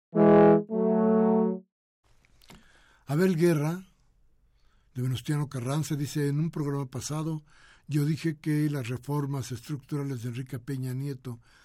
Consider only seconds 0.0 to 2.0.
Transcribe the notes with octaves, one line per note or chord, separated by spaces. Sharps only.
E3 G#3
F#3 A3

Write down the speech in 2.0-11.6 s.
Abel Guerra, de Venustiano Carranza, dice en un programa pasado, yo dije que las reformas estructurales de Enrique Peña Nieto